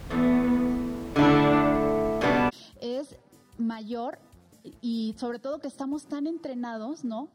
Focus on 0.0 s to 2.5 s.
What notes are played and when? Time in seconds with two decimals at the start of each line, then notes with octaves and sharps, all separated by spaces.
0.10 E2 E3 A3 B3
1.16 D3 A3 D4 E4
2.21 B2 G3 B3 D4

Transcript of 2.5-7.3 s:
es mayor y sobre todo que estamos tan entrenados, ¿no?